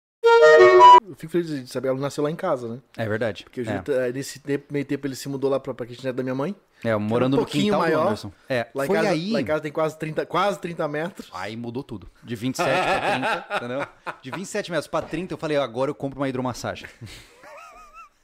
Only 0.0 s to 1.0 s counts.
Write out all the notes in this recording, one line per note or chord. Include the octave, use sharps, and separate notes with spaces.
A#4
D#5
F#4
B5